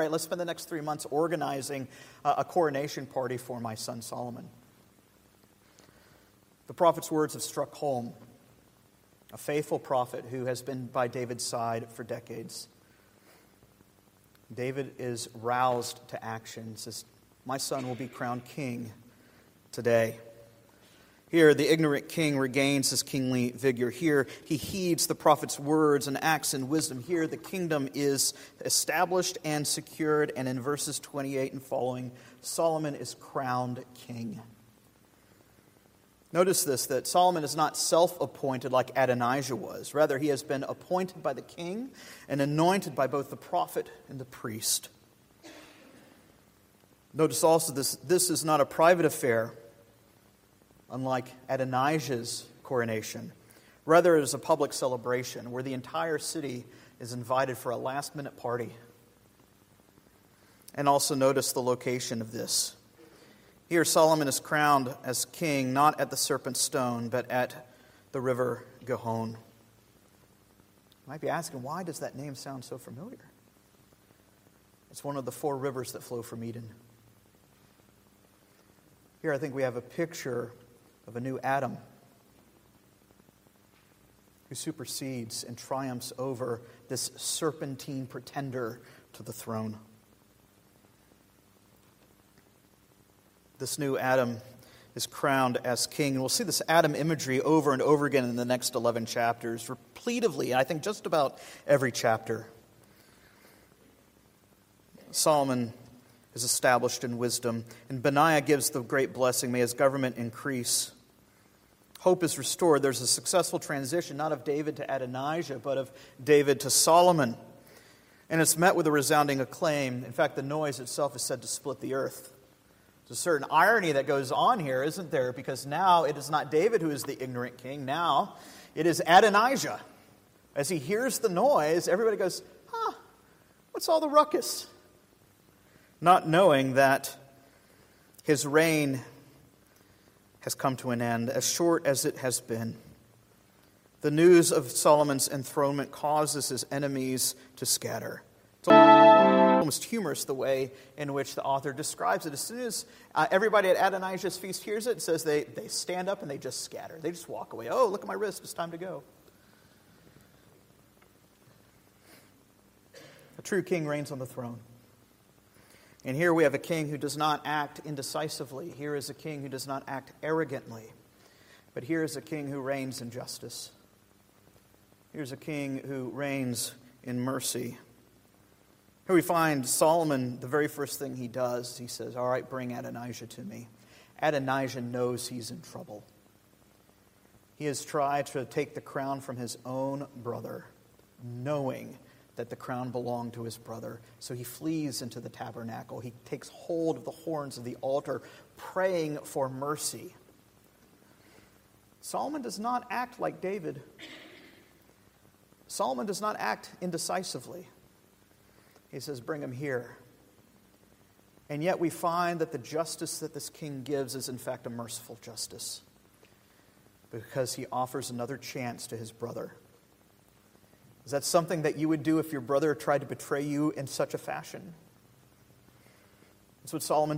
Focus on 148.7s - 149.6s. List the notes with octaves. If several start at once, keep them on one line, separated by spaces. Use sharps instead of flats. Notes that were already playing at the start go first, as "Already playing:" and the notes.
Already playing: D3 A3 E4 E5 A5
G3 C4 E4